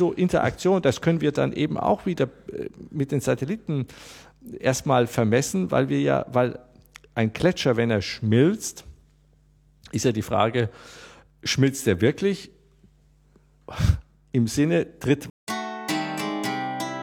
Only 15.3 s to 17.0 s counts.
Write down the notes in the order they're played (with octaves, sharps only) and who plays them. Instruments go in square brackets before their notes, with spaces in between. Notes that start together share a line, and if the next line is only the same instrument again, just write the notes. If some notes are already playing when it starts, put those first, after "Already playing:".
[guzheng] A3 F#4
D#3 G3 A3 C4 A4
G#3 D5
C3 G3
E4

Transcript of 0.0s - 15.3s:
so Interaktionen, das können wir dann eben auch wieder äh, mit den Satelliten erstmal vermessen, weil wir ja, weil ein Gletscher, wenn er schmilzt, ist ja die Frage, schmilzt er wirklich? Im Sinne, tritt